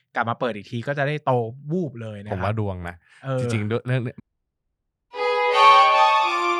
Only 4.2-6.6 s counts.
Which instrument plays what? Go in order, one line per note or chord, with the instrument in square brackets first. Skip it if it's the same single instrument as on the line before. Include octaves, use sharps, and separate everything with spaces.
[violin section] G#4 B4
C#5 D#5 G5 A5 C#6 F#6
A5 C#6 D#6
F4 D6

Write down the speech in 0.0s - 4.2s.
กลับมาเปิดอีกทีก็จะได้โตวูบเลยนะผมครัว่าบดวงนะเออจริงๆ เรื่อง